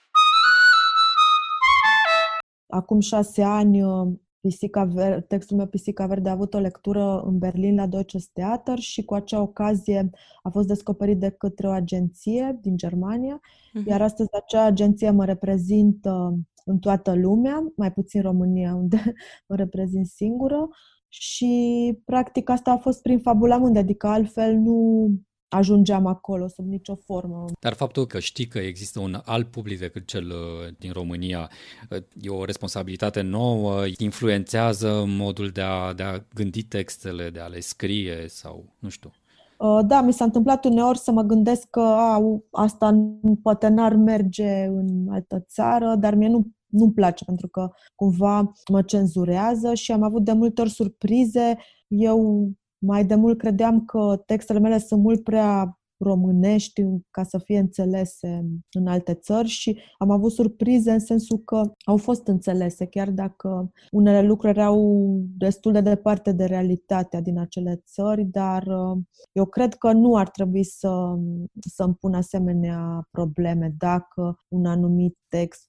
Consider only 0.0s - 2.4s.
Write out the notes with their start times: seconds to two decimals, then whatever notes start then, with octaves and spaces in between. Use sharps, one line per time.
0.15 D#6
0.33 E6
0.44 F#6
0.73 E6
0.95 E6
1.16 D#6
1.61 C6
1.68 C#6
1.75 C6
1.82 A5
2.05 E5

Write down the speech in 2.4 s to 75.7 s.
acum șase ani Pisica Ver- textul meu Pisica Verde a avut o lectură în Berlin la Deutsches Theater și cu acea ocazie a fost descoperit de către o agenție din Germania, uh-huh. iar astăzi acea agenție mă reprezintă în toată lumea, mai puțin România, unde mă reprezint singură și practic asta a fost prin Fabula Munde, adică altfel nu ajungeam acolo sub nicio formă. Dar faptul că știi că există un alt public decât cel uh, din România uh, e o responsabilitate nouă, influențează modul de a, de a gândi textele, de a le scrie sau nu știu. Uh, da, mi s-a întâmplat uneori să mă gândesc că a, asta poate n-ar merge în altă țară, dar mie nu nu-mi place pentru că cumva mă cenzurează și am avut de multe ori surprize. Eu mai de mult credeam că textele mele sunt mult prea românești ca să fie înțelese în alte țări și am avut surprize în sensul că au fost înțelese, chiar dacă unele lucruri erau destul de departe de realitatea din acele țări, dar uh, eu cred că nu ar trebui să, să îmi pun asemenea probleme dacă un anumit text